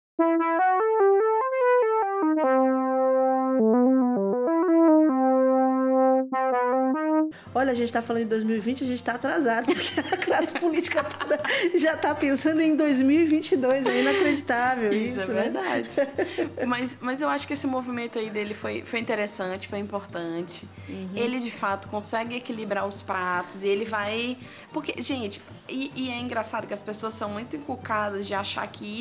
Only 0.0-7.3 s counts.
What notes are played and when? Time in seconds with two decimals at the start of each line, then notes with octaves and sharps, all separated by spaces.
0.19 E4
0.39 E4
0.59 F#4
0.80 A4
1.00 G4
1.20 A4
1.41 C5
1.51 C5
1.61 B4
1.82 A4
2.02 G4
2.22 D#4
2.36 D#4
2.44 C4
3.59 A3
3.73 B3
3.86 C4
4.02 B3
4.17 G3
4.33 B3
4.47 E4
4.63 F#4
4.68 E4
4.88 D#4
5.09 C4
6.32 C4
6.52 B3
6.73 C4
6.94 D#4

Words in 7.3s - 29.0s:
Olha, a gente está falando em 2020, a gente está atrasado, porque a classe política toda já está pensando em 2022. É inacreditável isso. Isso é né? verdade. mas, mas eu acho que esse movimento aí dele foi, foi interessante, foi importante. Uhum. Ele, de fato, consegue equilibrar os pratos e ele vai. Porque, gente, e, e, é engraçado que as pessoas são muito inculcadas de achar que